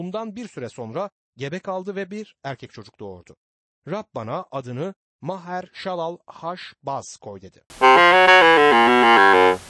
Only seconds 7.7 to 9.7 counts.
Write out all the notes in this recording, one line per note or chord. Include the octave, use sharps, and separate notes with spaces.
C3
F3
F#3
F#3
E3
D3
A#2
B2
A#2
G2
F#2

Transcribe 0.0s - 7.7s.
bundan bir süre sonra gebe kaldı ve bir erkek çocuk doğurdu. Rab bana adını Maher Şalal Haş Baz koy dedi.